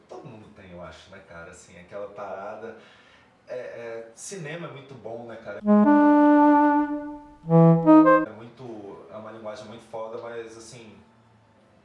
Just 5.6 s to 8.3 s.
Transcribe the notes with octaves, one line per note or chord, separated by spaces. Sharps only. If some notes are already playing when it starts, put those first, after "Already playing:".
G#3
D4
E3
D#4
C5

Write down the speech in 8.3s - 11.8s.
É muito. É uma linguagem muito foda, mas assim.